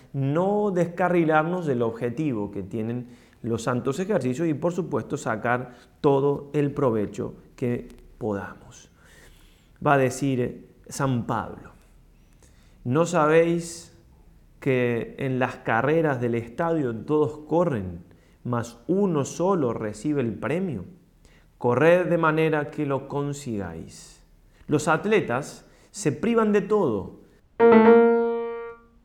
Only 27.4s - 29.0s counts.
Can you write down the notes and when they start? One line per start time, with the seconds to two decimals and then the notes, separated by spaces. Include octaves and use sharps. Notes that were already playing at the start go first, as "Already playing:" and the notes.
27.60 A#3
27.72 A3
27.85 A#3